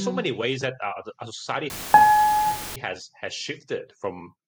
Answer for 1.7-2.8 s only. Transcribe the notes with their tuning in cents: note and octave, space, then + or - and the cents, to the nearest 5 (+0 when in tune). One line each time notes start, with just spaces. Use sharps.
G#5 +30